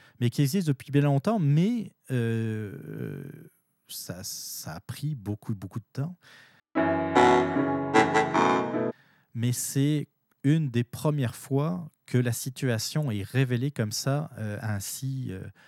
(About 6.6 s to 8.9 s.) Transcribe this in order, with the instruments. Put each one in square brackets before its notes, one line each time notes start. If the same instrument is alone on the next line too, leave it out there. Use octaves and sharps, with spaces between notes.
[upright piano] F#2 E3 C#4 E4
[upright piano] F#2 E3 C#4 E4 [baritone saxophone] B2
[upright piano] F#2 C#3 E3 C#4
[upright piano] F#2 C#3 E3 C#4 [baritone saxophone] A2
[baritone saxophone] A2
[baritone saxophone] F#2 [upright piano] B2 A3 E4
[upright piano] B2 A3 E4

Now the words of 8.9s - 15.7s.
Mais c'est une des premières fois que la situation est révélée comme ça, euh, ainsi euh,